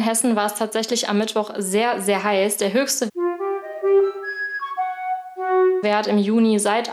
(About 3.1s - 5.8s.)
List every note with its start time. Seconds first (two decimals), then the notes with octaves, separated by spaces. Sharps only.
3.16 F4
3.37 G4
3.62 D#5
3.82 G4
4.01 E6
4.24 G#6
4.60 C#6
4.76 F#5
5.36 F#4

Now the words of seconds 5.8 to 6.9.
Wert im Juni seit